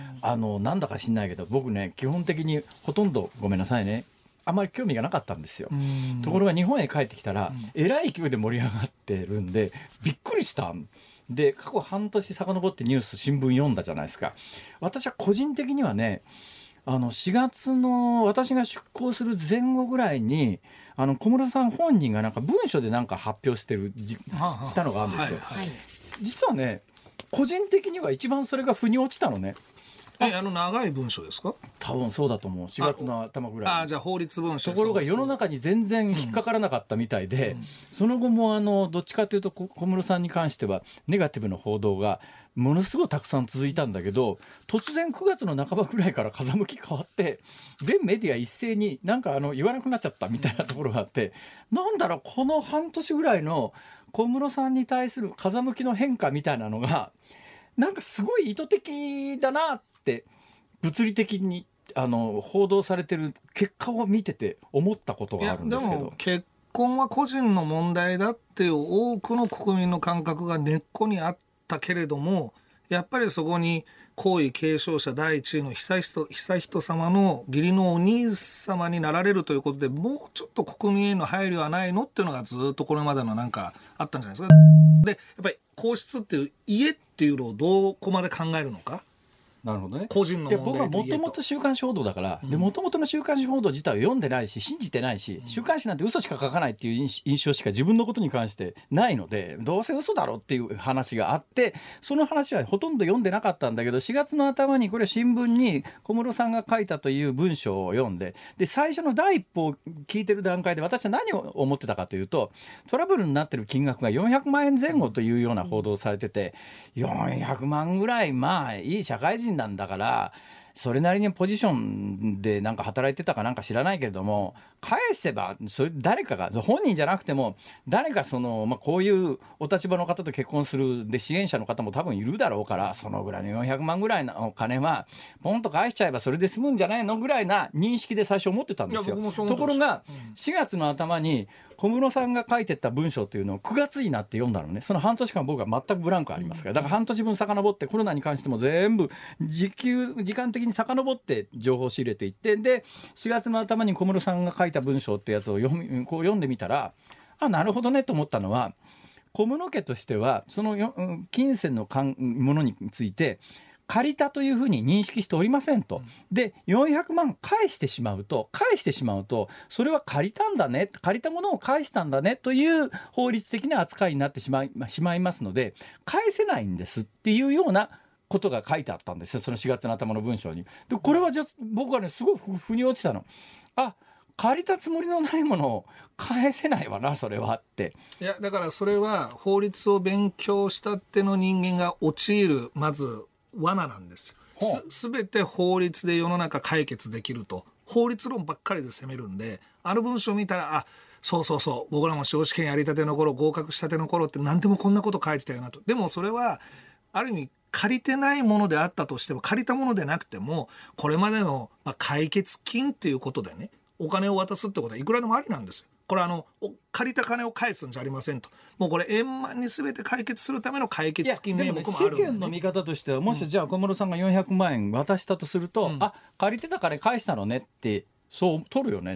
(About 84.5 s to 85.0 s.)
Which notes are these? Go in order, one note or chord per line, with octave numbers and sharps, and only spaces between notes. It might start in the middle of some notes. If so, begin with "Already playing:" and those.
Already playing: D#3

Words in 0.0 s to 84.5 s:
あの、なんだか知んないけど、僕ね、基本的にほとんど、ごめんなさいね、あまり興味がなかったんですよ。ところが日本へ帰ってきたら、えらい勢いで盛り上がってるんで、びっくりした。で、過去半年遡ってニュース、新聞読んだじゃないですか。私は個人的にはね、あの、4月の私が出向する前後ぐらいに、あの、小室さん本人がなんか文書でなんか発表してるじ、したのがあるんですよ。はいはい実はね、個人的には一番それが腑に落ちたのね。え、あの長い文書ですか？多分そうだと思う。4月の頭ぐらいに。あ、じゃあ法律文書ところが世の中に全然引っかからなかったみたいで、その後もあのどっちかというとこ小室さんに関してはネガティブな報道がものすごいたくさん続いたんだけど 突然9月の半ばぐらいから風向き変わって 全メディア一斉になんかあの言わなくなっちゃったみたいなところがあってなんだろうこの半年ぐらいの小室さんに対する風向きの変化みたいなのがなんかすごい意図的だなって物理的にあの報道されてる結果を見てて思ったことがあ、るんですけども。結婚は個人の問題だっていう多くの国民の感覚が根っこにあったけれども、やっぱりそこに皇位継承者第一位の悠仁悠仁様の義理のお兄様になられるということで、もうちょっと国民への配慮はないのっていうのがずっとこれまでのなんかあったんじゃないですか。